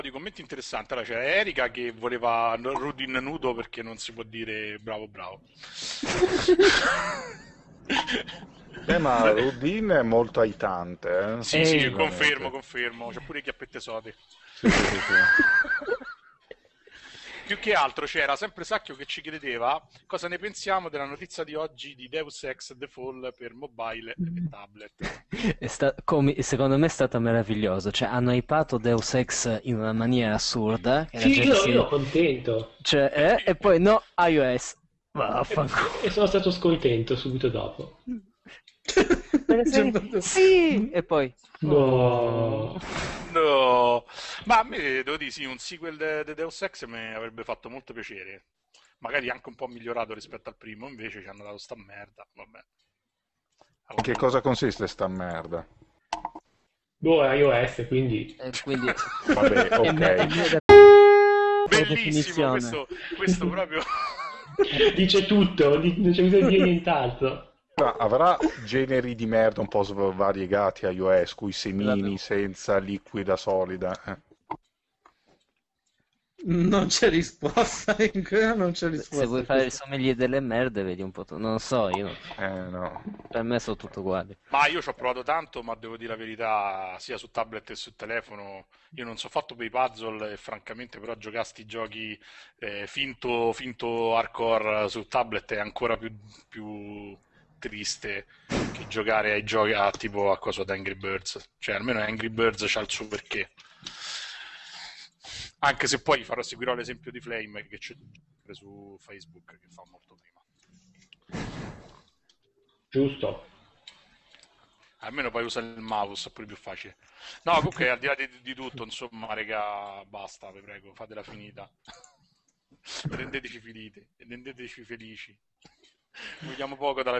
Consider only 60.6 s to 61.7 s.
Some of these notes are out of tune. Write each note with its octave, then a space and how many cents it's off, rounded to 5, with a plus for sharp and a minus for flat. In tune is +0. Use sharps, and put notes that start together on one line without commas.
G#4 -30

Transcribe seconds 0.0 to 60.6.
di commenti interessanti. Allora, c'era Erika che voleva Rudin nudo perché non si può dire bravo bravo. eh, ma Rudin è molto aitante. Eh? Sì, sì, Veramente. confermo, confermo. C'è pure i chiappette sode. Sì, sì, sì, sì. Più che altro c'era sempre Sacchio che ci chiedeva cosa ne pensiamo della notizia di oggi di Deus Ex The Fall per mobile e tablet. È sta- come- secondo me è stato meraviglioso. Cioè, hanno hypato Deus Ex in una maniera assurda. Sì, io, si- io contento cioè, eh, e poi no, iOS. Vaffanculo. e sono stato scontento subito dopo. Sì, e poi No. No, ma a me devo dire sì, un sequel di Deus Ex mi avrebbe fatto molto piacere. Magari anche un po' migliorato rispetto al primo, invece ci hanno dato sta merda. Vabbè. In che cosa consiste sta merda? Boh, è iOS, quindi... e quindi Vabbè, ok.